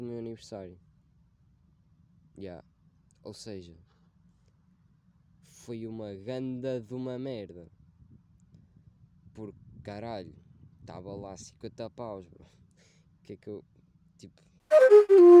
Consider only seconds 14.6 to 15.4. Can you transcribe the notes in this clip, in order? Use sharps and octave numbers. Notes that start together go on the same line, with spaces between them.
D#5
C5
G#4
G4
F4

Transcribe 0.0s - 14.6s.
do meu aniversário. Yeah. Ou seja, foi uma ganda de uma merda. Porque caralho, estava lá 50 paus, bro. que é que eu. Tipo,